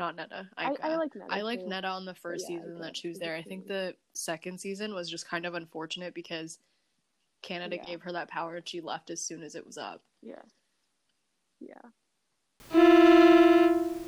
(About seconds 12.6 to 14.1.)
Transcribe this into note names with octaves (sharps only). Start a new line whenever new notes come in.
E4 F4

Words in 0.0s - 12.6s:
not Neda. I. I like Neda. I like. Neda on the first yeah, season that she was was there. I think the second season was just kind of unfortunate because Canada Yeah. gave her that power and she left as soon as it was up. Yeah. Yeah.